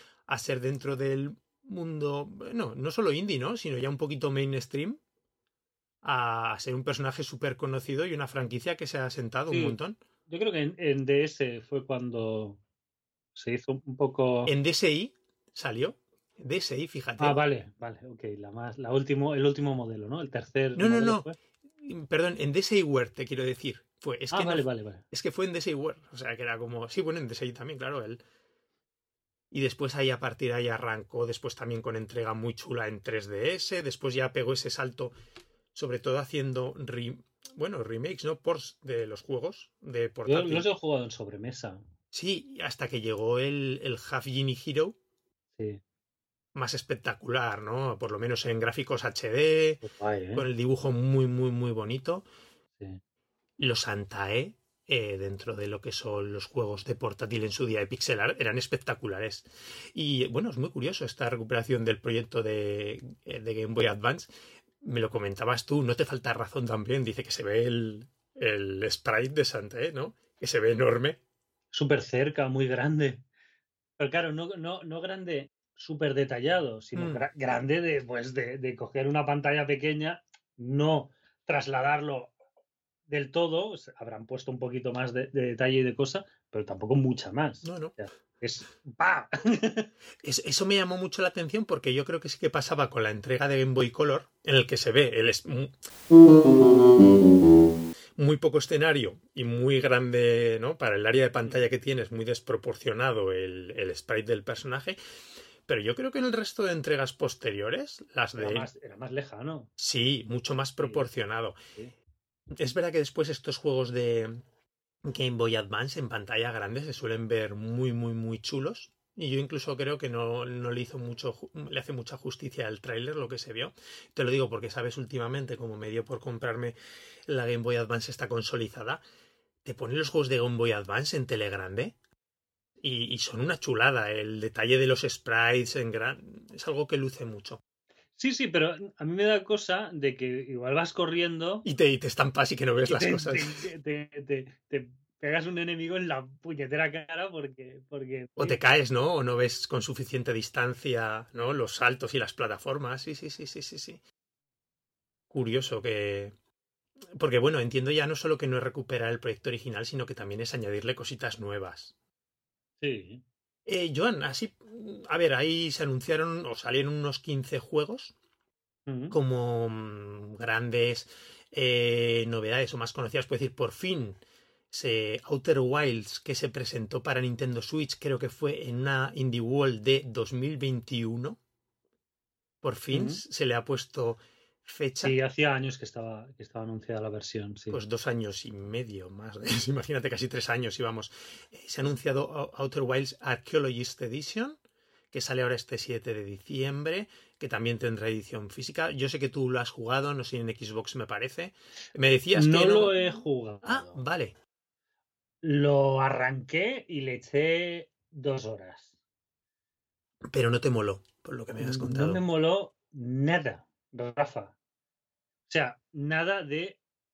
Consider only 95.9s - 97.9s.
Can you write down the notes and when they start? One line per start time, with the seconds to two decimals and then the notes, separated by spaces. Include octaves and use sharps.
96.11 E3
96.27 D#3
96.44 C3
96.61 B2
96.72 C3
96.77 B2
96.98 G2
97.20 F#2
97.41 E2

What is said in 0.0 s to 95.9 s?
a ser dentro del mundo, bueno, no solo indie, ¿no? Sino ya un poquito mainstream, a ser un personaje súper conocido y una franquicia que se ha sentado un montón. Yo creo que en, DS fue cuando se hizo un poco. En DSI salió. DSI, fíjate. Ah, vale, vale, ok. La más, la último, el último modelo, ¿no? El tercer. No, no, no. perdón, en DSiWare te quiero decir. Fue, es ah, que no- vale, vale, vale. Es que fue en DSiWare. O sea, que era como. Sí, bueno, en DSi también, claro. Él. Y después ahí a partir de ahí arrancó, después también con entrega muy chula en 3DS. Después ya pegó ese salto, sobre todo haciendo. re- bueno, remakes, ¿no? Ports de los juegos de Yo portátil. los he jugado en sobremesa. Sí, hasta que llegó el, el Half Genie Hero, Sí. Más espectacular, ¿no? Por lo menos en gráficos HD, guay, ¿eh? con el dibujo muy, muy, muy bonito. Sí. Los Antae, eh, dentro de lo que son los juegos de portátil en su día de pixel art, eran espectaculares. Y bueno, es muy curioso esta recuperación del proyecto de, eh, de Game Boy Advance. Me lo comentabas tú, no te falta razón también. Dice que se ve el, el sprite de Santae, ¿no? Que se ve enorme. Súper cerca, muy grande. Pero claro, no, no, no grande súper detallado, sino Mm. gra- grande de, pues, de, de coger una pantalla pequeña, no trasladarlo del todo, o sea, habrán puesto un poquito más de, de detalle y de cosa, pero tampoco mucha más. No, no. Es ¡pa! Es- eso me llamó mucho la atención porque yo creo que sí que pasaba con la entrega de Game Boy Color, en el que se ve el es- mu-